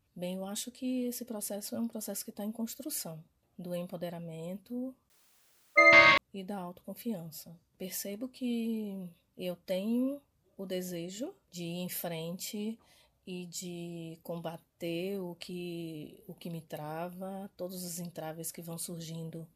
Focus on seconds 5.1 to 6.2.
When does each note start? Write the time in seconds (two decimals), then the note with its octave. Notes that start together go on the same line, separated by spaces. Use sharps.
5.77 E4 D5 D#6 C7
5.93 D#4 C#5